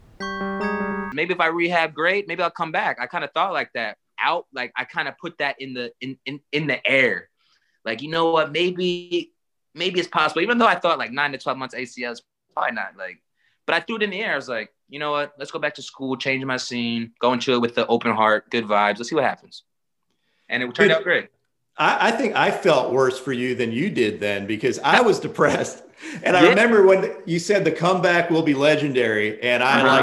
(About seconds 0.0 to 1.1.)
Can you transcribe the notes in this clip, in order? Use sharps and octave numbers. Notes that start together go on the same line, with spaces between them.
G3 C#6 G6 B6
G3
G#3 A#5 D#6 G#6 C#7
G3
G3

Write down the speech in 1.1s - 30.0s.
Maybe if I rehab, great. Maybe I'll come back. I kind of thought like that. Out, like I kind of put that in the in, in in the air. Like, you know what? Maybe maybe it's possible. Even though I thought like nine to twelve months ACL is probably not like, but I threw it in the air. I was like, you know what? Let's go back to school, change my scene, go into it with the open heart, good vibes. Let's see what happens. And it turned Dude, out great. I, I, think I felt worse for you than you did then because I was depressed. And I yeah. remember when you said the comeback will be legendary, and I uh-huh.